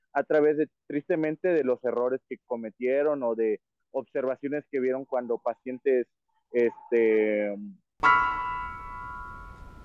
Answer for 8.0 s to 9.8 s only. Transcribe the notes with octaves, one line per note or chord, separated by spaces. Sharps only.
B5 C#6 E6 F6 B6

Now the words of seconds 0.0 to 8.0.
a través de, tristemente, de los errores que cometieron o de observaciones que vieron cuando pacientes, este,